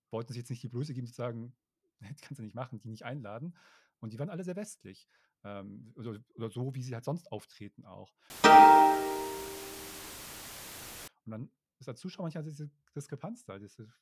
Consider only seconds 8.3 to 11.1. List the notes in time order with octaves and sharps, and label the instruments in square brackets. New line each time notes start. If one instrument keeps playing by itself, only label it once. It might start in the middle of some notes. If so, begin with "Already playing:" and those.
[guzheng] D#4 G4 A#4 E5